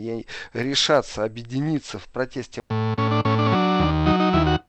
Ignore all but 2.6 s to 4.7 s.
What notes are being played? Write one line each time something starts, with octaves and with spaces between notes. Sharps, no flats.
A2
A2 C#4
D4
A2 C#4
D4
C#4
F#3 D4
D#2
F#3 D#4
D#4
D#2 E4
F#4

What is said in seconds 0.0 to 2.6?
и решаться объединиться в протесте